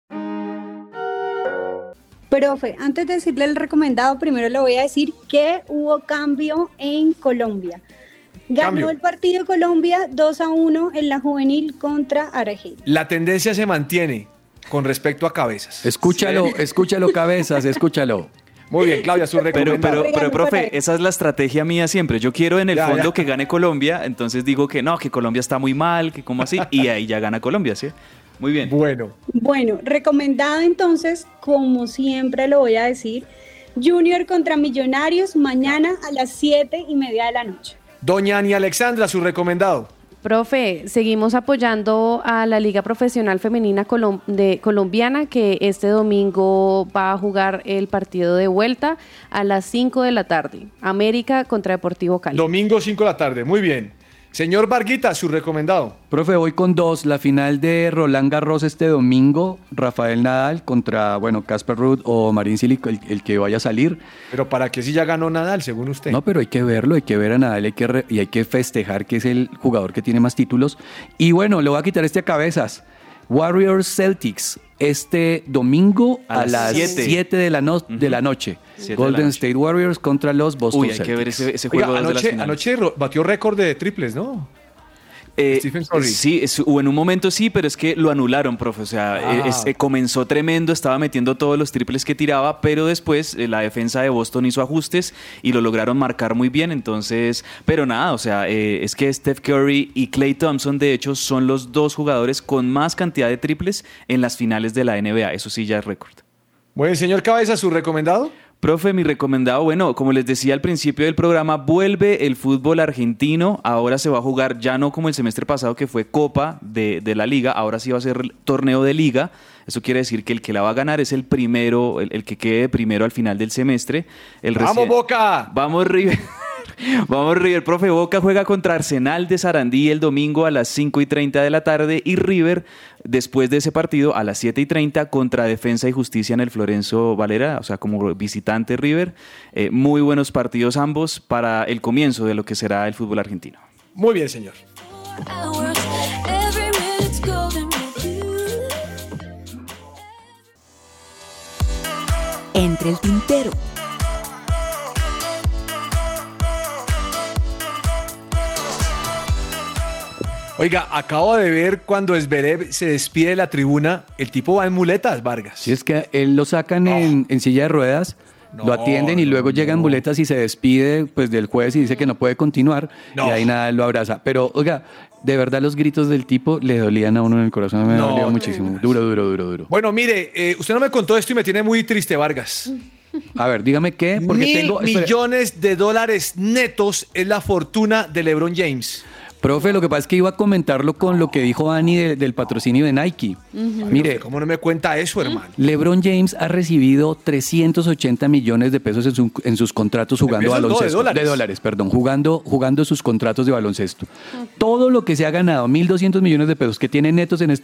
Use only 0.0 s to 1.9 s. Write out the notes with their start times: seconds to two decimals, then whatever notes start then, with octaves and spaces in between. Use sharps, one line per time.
0.10 G#3 D#4
0.93 G4 A#4 F#5
1.45 F#2 C5